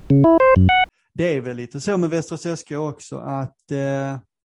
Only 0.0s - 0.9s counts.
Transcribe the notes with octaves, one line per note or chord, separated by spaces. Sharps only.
C#3
E4
C5
F#2
F#5